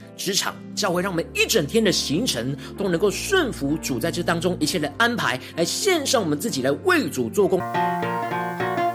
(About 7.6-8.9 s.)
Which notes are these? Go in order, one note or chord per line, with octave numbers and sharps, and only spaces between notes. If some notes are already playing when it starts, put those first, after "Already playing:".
Already playing: A#2
F3 F#4
A#2 A#4
F4
F3 F#4
A#2 F#4
F4